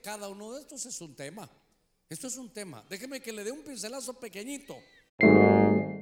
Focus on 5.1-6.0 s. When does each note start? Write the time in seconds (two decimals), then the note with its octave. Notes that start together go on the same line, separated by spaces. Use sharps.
5.21 G#1 G#2 G3 A3 C7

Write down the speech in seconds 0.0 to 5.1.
Cada uno de estos es un tema. Esto es un tema. Déjeme que le dé un pincelazo pequeñito,